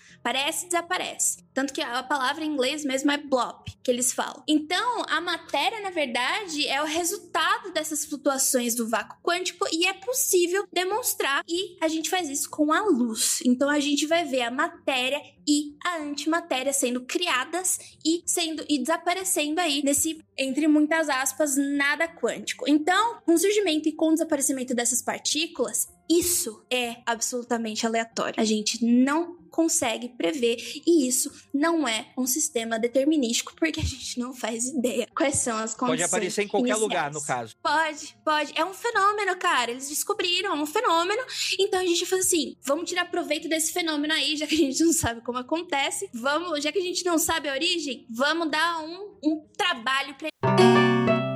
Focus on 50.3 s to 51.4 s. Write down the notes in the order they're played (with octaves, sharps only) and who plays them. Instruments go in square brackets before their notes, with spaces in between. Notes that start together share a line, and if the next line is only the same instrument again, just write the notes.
[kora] C3 G3
[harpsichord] A#3 F#4
[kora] D5
E5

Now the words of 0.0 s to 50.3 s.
Aparece e desaparece. Tanto que a palavra em inglês mesmo é blob, que eles falam. Então, a matéria, na verdade, é o resultado dessas flutuações do vácuo quântico e é possível demonstrar. E a gente faz isso com a luz. Então, a gente vai ver a matéria e a antimatéria sendo criadas e sendo e desaparecendo aí nesse, entre muitas aspas, nada quântico. Então, com o surgimento e com o desaparecimento dessas partículas, isso é absolutamente aleatório. A gente não consegue prever e isso não é um sistema determinístico porque a gente não faz ideia quais são as condições. Pode aparecer em qualquer iniciais. lugar, no caso. Pode, pode. É um fenômeno, cara. Eles descobriram, é um fenômeno. Então a gente faz assim: vamos tirar proveito desse fenômeno aí, já que a gente não sabe como acontece. Vamos, já que a gente não sabe a origem, vamos dar um, um trabalho para